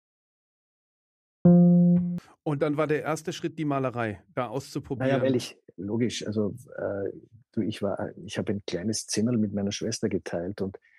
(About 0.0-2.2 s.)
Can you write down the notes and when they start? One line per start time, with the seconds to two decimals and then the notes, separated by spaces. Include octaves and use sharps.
1.45 F3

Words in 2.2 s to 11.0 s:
Und dann war der erste Schritt die Malerei, da auszuprobieren. Naja, weil ich, logisch, also äh, du, ich war, ich habe ein kleines Zimmer mit meiner Schwester geteilt und